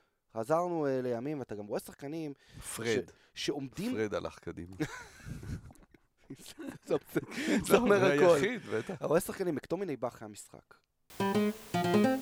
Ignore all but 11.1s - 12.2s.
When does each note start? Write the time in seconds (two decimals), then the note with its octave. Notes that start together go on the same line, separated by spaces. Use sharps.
11.20 G3
11.35 G#3
11.74 F3
11.84 F3
11.94 G#3
12.04 C4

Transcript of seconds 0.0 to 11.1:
חזרנו לימים, ואתה גם רואה שחקנים... פרד. ש... שעומדים... פרד הלך קדימה. זה אומר הכל. אתה רואה שחקנים, מקטומיני בא אחרי המשחק.